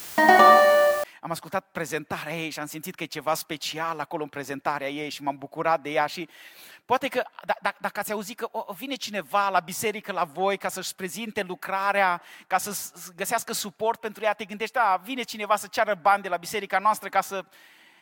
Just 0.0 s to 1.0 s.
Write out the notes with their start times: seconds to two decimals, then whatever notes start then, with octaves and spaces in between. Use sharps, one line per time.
0.18 D#4
0.28 F#4
0.39 D5